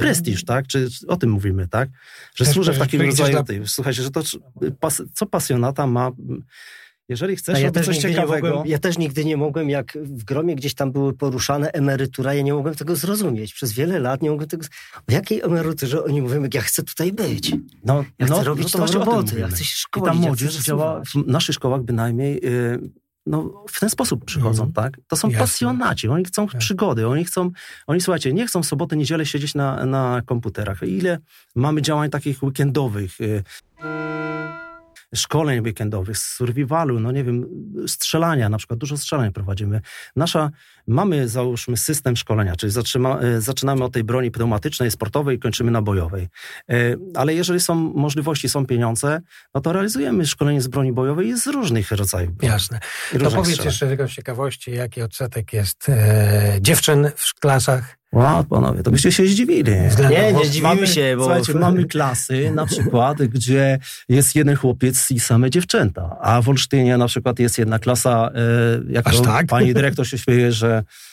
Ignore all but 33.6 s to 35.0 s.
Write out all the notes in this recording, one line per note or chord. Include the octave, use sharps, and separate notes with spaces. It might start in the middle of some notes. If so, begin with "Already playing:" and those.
D#3 E4 F6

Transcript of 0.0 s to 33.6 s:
prestiż, tak, czy czy o tym mówimy, tak, że Też służę w takim rodzaju, tej, słuchajcie, że to, pas, co pasjonata ma, jeżeli chcesz ja, robić coś ciekawego, mogłem, ja też nigdy nie mogłem, jak w gromie gdzieś tam były poruszane emerytura, ja nie mogłem tego zrozumieć. Przez wiele lat nie mogłem tego... O jakiej emeryturze oni mówią, jak ja chcę tutaj być? no, Ja no, chcę robić no to tą robotę, ja chcę się I szkolić. ta ja chcę młodzież działa, rysować. w naszych szkołach bynajmniej, y, no, w ten sposób przychodzą, Mhm. tak? To są Jasne. pasjonaci, oni chcą przygody, oni chcą, oni słuchajcie, nie chcą w sobotę, niedzielę siedzieć na, na komputerach. Ile mamy działań takich weekendowych, y,